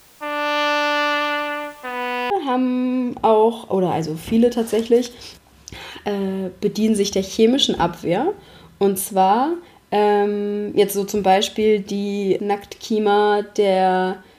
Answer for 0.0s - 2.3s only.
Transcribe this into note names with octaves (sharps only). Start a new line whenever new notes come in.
D4
B3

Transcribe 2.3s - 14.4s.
haben auch, oder also viele tatsächlich, äh, bedienen sich der chemischen Abwehr. Und zwar ähm, jetzt so zum Beispiel die Nacktkima der,